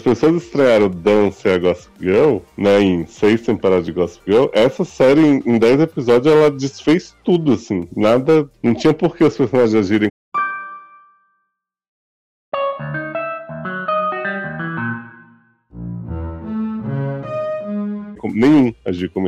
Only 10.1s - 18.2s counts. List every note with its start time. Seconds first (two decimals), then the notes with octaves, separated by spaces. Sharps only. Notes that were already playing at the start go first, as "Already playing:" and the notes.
10.34 D6 G6
12.53 C#5
12.79 D2
12.94 D#4
13.15 E5
13.49 D#2
13.65 F#3
13.88 D#5
14.12 F#4
14.25 G3
14.44 D#2
14.59 E3
14.77 A#2
15.72 A#1
16.06 E2
16.44 A3
16.85 C#3
17.27 D#5
17.67 G#3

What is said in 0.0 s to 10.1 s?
pessoas estrearam Dance e a Gossip Girl, né, em seis temporadas de Gossip Girl, essa série, em, dez episódios, ela desfez tudo, assim. Nada, não tinha por que os personagens agirem